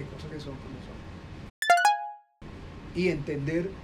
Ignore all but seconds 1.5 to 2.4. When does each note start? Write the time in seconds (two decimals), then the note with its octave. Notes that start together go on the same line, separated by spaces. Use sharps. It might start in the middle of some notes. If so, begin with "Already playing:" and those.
1.62 A6
1.70 F5
1.77 F#6
1.85 G#5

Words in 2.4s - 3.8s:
Y entender